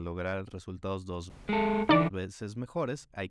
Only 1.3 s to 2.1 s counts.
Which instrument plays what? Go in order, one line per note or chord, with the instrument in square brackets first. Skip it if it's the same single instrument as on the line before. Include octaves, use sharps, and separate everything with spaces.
[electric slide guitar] G#3 A4
[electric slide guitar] D3 E3 [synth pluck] D#4 D5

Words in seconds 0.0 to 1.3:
lograr resultados dos